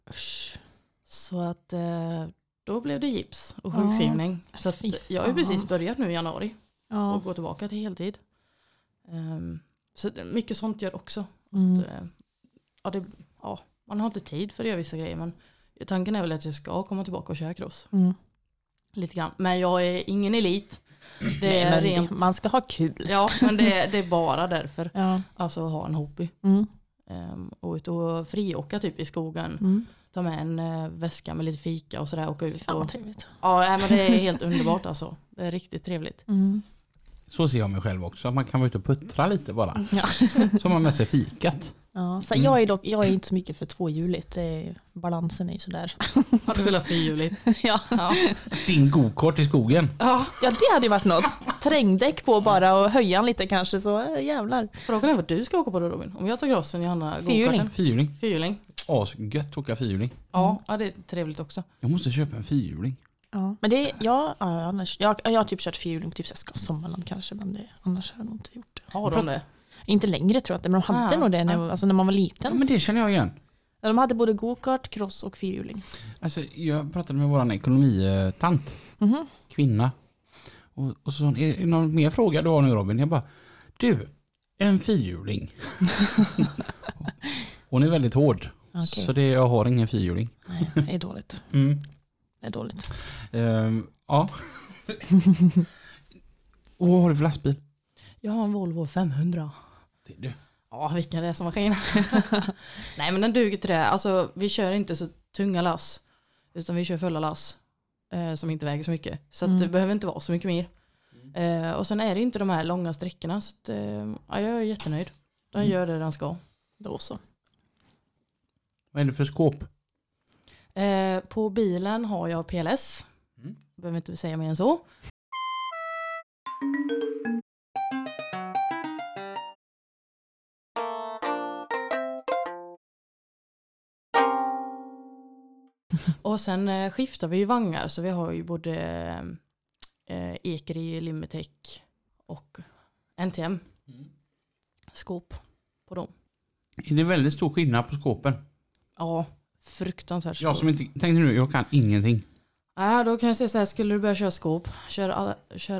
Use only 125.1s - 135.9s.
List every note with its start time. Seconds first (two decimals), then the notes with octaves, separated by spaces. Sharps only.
125.33 C6
125.72 E5
126.46 C6
126.62 C#4
126.74 D4
126.89 A#4
127.01 A4
127.25 A#3
127.76 G5
127.91 C4
128.06 D#5
128.19 D#5
128.33 F#3
128.55 G5
128.71 E4
128.84 D#4
128.99 F5
129.16 G3
129.36 A#5
130.76 A3 A#3
131.22 F3 A#3 D4
131.71 C4 A#4
131.91 C4 E5
132.28 C5 F5
132.46 F3
134.14 C4 C#4 G4 A#4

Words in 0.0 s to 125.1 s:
Usch. Så att eh, då blev det gips och Ja. sjukskrivning. Så att Fy jag har ju precis börjat nu i januari Ja. och gå tillbaka till heltid. Ehm, så mycket sånt gör också. Mm. Att, ja, det, ja, man har inte tid för att göra vissa grejer men tanken är väl att jag ska komma tillbaka och köra cross. Mm. Lite grann. Men jag är ingen elit. Det Nej, är men rent, man ska ha kul. ja men det, det är bara därför. Ja. Alltså ha en hobby. Mm. Um, och ut och friåka typ i skogen. Mm. Ta med en eh, väska med lite fika och sådär. Åka ut Fan och, trevligt. ja nej, men det är helt underbart alltså. Det är riktigt trevligt. Mm. Så ser jag mig själv också. Att man kan vara ute och puttra lite bara. Ja. Så har man med sig fikat. Ja. Så Mm. jag, är dock, jag är inte så mycket för tvåhjuligt. Balansen är ju sådär. Hade velat fyrhjuligt. ja. Ja. Din gokart i skogen. ja. ja, det hade ju varit något. Trängdäck på bara och höja lite kanske så äh, jävlar. Frågan är vad du ska åka på då Robin? Om jag tar crossen, Johanna gokarten. Fyrhjuling. Fyrhjuling. Asgött att åka fyrhjuling. Ja, ja, det är trevligt också. Jag måste köpa en fyrhjuling. Ja. Men det, ja, ja, annars, jag, jag har typ kört fyrhjuling typ så jag ska Sommarland kanske men det, annars har jag nog inte gjort det. Har de det? Inte längre tror jag inte men de hade Ah, nog det när, ah. alltså, när man var Ja, liten. men det känner jag igen. Ja, De hade både gokart, cross och fyrhjuling. Alltså, jag pratade med våran ekonomitant, Mhm. kvinna. Och, och så sa hon, är det någon mer fråga du har nu Robin? Jag bara, du, en fyrhjuling. hon är väldigt hård. Okej. Så det, jag har ingen fyrhjuling. Nej, det är dåligt. Mm. Är dåligt. Ehm, ja. och vad har du för lastbil? Jag har en Volvo 500. Det är du. Ja, vilken resemaskin. Nej, men den duger till det. Alltså, vi kör inte så tunga lass. Utan vi kör fulla lass. Eh, som inte väger så mycket. Så att Mm. det behöver inte vara så mycket mer. Eh, och sen är det inte de här långa sträckorna. Så att, eh, ja, jag är jättenöjd. Den Mm. gör det den ska. Då så. Vad är det för skåp? Eh, på bilen har jag PLS. Mm. Behöver inte säga mer än så.